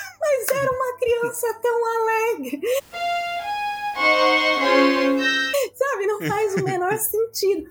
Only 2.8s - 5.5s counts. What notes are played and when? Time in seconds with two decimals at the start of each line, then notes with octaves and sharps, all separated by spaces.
2.93 F5
3.42 G#5
3.98 D#4 C5 F#5 C6 C#6
4.60 C#4 F4 G#4 C5 C#5 C6
5.17 E6 G6 A#6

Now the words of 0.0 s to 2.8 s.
mas era uma criança tão alegre,